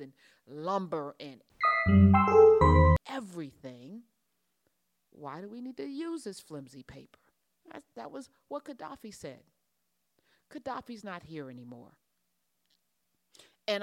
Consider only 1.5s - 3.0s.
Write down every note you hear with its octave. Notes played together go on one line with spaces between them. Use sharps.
E5 D#6 B6 C7
F#2 G3
G5 C6 E6
G#4 A4
E2 D#3 C5 B5 C6 B6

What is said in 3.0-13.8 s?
everything. Why do we need to use this flimsy paper? That, that was what Gaddafi said. Gaddafi's not here anymore. And